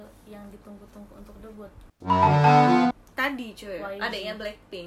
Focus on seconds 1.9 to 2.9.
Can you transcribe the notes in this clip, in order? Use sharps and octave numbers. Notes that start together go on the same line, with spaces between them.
F#2
B5
D3 A5
B3 A5
F3